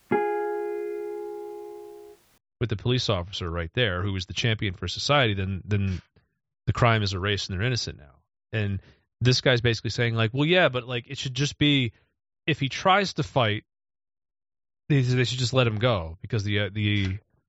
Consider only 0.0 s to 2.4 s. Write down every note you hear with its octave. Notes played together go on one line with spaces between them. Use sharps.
F4 G#4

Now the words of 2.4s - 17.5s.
with the police officer right there, who is the champion for society, then then the crime is erased and they're innocent now. And this guy's basically saying like, well, yeah, but like it should just be if he tries to fight, they, they should just let him go because the uh, the